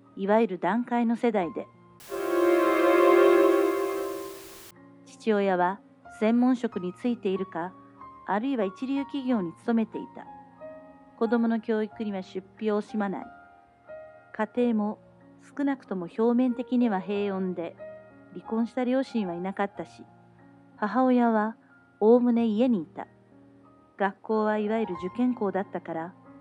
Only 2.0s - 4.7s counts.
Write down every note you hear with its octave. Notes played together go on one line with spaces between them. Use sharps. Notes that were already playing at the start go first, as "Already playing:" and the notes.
E4 F4 G4 C5 C#5 D#5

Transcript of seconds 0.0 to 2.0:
いわゆる団塊の世代で、